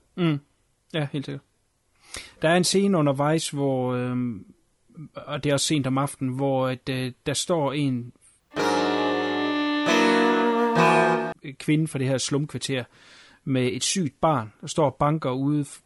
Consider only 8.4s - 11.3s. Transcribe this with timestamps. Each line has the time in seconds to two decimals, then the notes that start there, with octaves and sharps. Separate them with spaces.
8.56 G#2 F#3 D4 A#4
9.86 F#3 A#3 B3 E4
10.75 E3 F3 F#4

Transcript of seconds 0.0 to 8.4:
Mm. Ja, helt sikkert. Der er en scene undervejs, hvor, øh, og det er også sent om aftenen, hvor at, øh, der står en